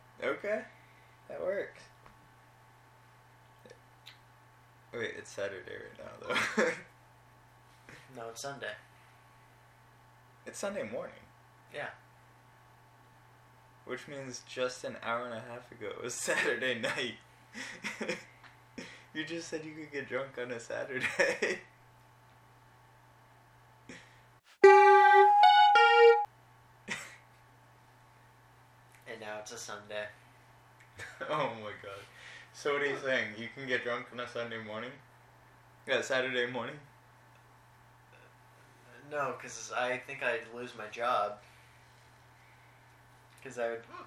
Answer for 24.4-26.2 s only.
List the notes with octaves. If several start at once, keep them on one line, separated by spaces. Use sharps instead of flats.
G4 G#5
F#5
A#4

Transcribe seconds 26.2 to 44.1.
And now it's a Sunday. oh my god. So what are you saying? You can get drunk on a Sunday morning? Yeah, Saturday morning? Uh, no, because I think I'd lose my job. Because I would